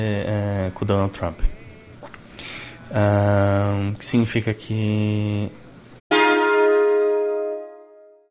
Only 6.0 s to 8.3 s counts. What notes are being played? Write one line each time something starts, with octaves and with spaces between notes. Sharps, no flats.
D#4 F4 G#4